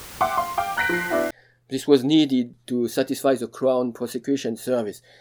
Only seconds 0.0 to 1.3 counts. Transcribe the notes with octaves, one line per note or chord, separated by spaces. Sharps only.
E5 F#5 G5 C6 D6
F5 C6
F5 G5 D6
A#5 F#6 G6 A#6 B6 D7
F3 C7
B3 D4 E4 F#4